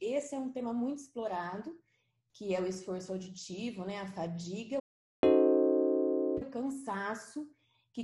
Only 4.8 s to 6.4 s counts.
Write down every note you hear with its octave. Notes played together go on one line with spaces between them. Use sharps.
C#4 D#4 F#4 A4 C5 D#5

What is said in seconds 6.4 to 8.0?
o cansaço que